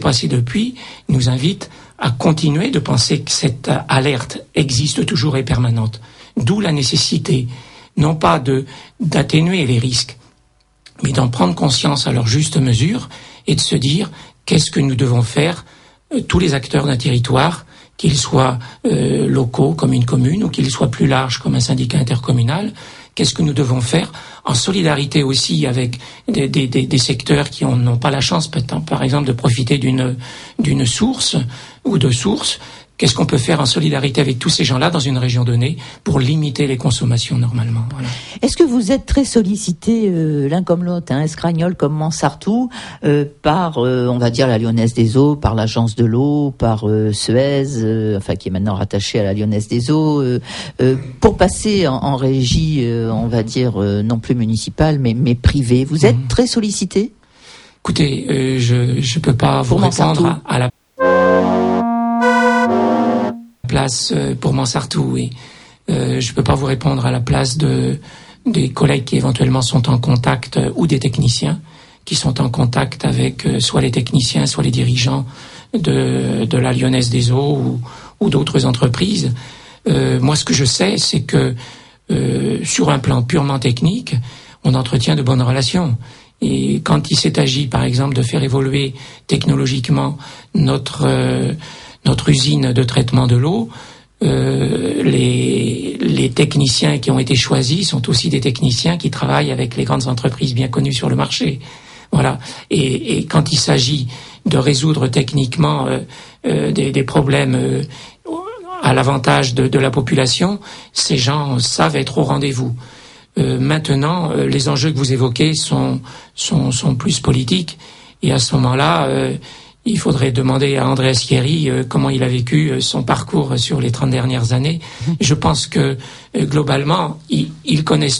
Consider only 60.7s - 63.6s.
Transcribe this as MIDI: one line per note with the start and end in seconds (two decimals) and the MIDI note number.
61.00 61.80 42
61.00 61.40 72
61.40 63.49 58
62.21 62.65 71
62.67 63.29 44
62.67 63.29 47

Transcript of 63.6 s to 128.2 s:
place pour Mansartou, oui. Euh, je ne peux pas vous répondre à la place de, des collègues qui éventuellement sont en contact euh, ou des techniciens qui sont en contact avec euh, soit les techniciens, soit les dirigeants de, de la Lyonnaise des Eaux ou, ou d'autres entreprises. moi, ce que je sais, c'est que sur un plan purement technique, on entretient de bonnes relations. Et quand il s'est agi, par exemple, de faire évoluer technologiquement notre notre usine de traitement de l'eau, euh, les, les, techniciens qui ont été choisis sont aussi des techniciens qui travaillent avec les grandes entreprises bien connues sur le marché. Voilà. Et, et quand il s'agit de résoudre techniquement euh, euh des, des, problèmes euh, à l'avantage de, de, la population, ces gens savent être au rendez-vous. maintenant, les enjeux que vous évoquez sont, sont, sont plus politiques. Et à ce moment-là, il faudrait demander à André Thierry euh, comment il a vécu euh, son parcours sur les 30 dernières années. Je pense que euh, globalement, ils, connaissent